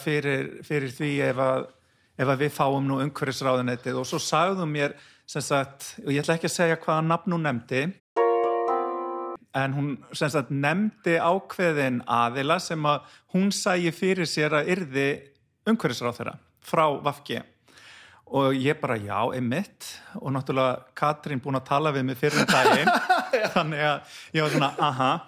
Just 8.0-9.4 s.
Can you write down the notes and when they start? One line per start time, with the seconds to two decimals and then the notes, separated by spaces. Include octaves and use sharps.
8.16 F4 A#4 C#5
8.43 D5
8.68 B3 C4